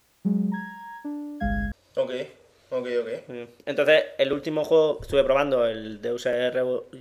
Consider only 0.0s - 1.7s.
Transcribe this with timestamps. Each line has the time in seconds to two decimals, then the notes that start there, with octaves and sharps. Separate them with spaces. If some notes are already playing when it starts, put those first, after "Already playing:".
0.25 F#3 G#3
0.52 A#5 G#6
1.04 D4
1.40 G1 C2 G#3 F5 G#6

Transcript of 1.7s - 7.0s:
Ok, ok, ok. Entonces, el último juego estuve probando el Deus Ex Revo-